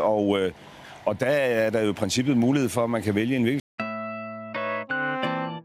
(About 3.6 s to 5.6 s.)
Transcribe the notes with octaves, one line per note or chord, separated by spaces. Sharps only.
A2 E5
D#4 B4 C#5 E5
D3 C4 F#6
A#2 E3 D5 A5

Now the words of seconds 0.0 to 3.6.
og, og der er der jo i princippet mulighed for, at man kan vælge en hvilken